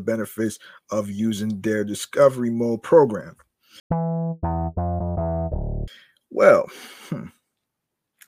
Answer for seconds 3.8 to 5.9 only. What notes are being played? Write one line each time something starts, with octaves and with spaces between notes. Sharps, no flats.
E3
E2
F2
F2
E2
D1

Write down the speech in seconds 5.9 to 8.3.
Well, hmm.